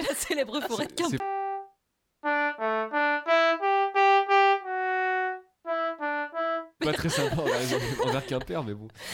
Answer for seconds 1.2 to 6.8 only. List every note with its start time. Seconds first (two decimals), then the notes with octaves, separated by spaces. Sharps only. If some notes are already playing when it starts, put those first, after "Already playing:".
Already playing: G4
2.25 D4
2.59 A3
2.92 D4
3.27 E4
3.61 G4
3.95 G4
4.29 G4
4.63 F#4
5.67 E4
6.00 D4
6.34 E4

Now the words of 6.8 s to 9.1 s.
pas très sympa envers, Quimper, mais bon.